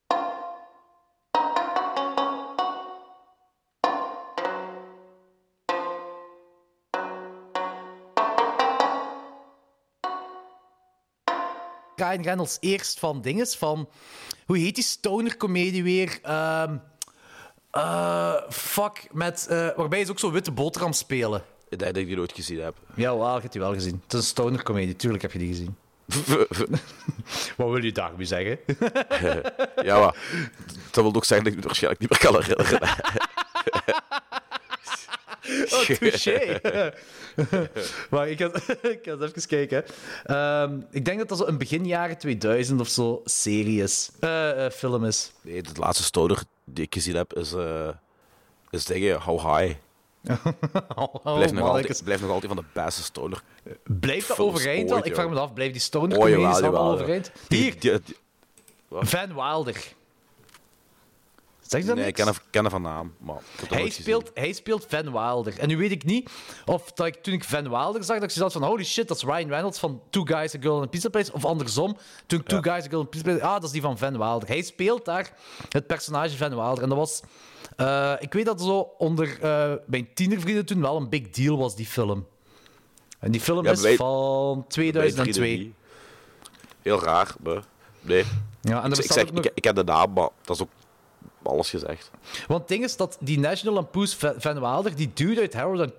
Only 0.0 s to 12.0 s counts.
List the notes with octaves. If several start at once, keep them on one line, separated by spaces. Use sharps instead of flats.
F4
D#4
F4
F#4
C#4
C#4
F#4
F4
F3
F#3
F3
F#3
F#3
A3
A#3
C4
C#4
F#4
F4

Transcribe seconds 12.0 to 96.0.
Ryan Reynolds eerst van dinges, van, hoe heet die stoner-comedie weer? Ehm eh, fuck, met, waarbij ze ook zo'n witte boterham spelen. Ik denk dat ik die nooit gezien heb. Ja, wel, je hebt die wel gezien. Het is een stoner-comedie, tuurlijk heb je die gezien. Wat wil je daarmee zeggen? ja, maar dat wil ook zeggen dat ik het waarschijnlijk niet meer kan herinneren. Oh, touché. maar ik ik had even kijken. Ehm, ik denk dat dat zo een begin jaren 2000 of zo serie is. Eh, eh, film is. Nee, de laatste stoner die ik gezien heb is, eh is dingen How High. Oh, blijft, nog altijd, blijft nog altijd van de beste stoner. Blijft dat overeind ooit, wel? Ik vraag me af, blijft die stoner Oh, jawel, allemaal jawel, ja. overeind? Die- Hier, die- die- Van Wilder. Zeg je dat nee, ik ken hem, ken hem van naam, maar Hij speelt, hij speelt Van Wilder. En nu weet ik niet of dat ik, toen ik Van Wilder zag, dat ik zoiets had van holy shit, dat is Ryan Reynolds van Two Guys, A Girl and a Pizza Place. Of andersom, toen ik Two Guys, A Girl and a Pizza Place... Ah, dat is die van Van Wilder. Hij speelt daar het personage Van Wilder. En dat was... eh, ik weet dat zo onder eh, mijn tienervrienden toen wel een big deal was, die film. En die film Ja, is wij- van Bij 2002. 3D. Heel raar, maar nee. Ja, en ik, ik, zeg, nog- ik, ik heb de naam, maar dat is ook alles gezegd. Want het ding is dat die National Lampoon's Van Wilder, die dude uit Harold en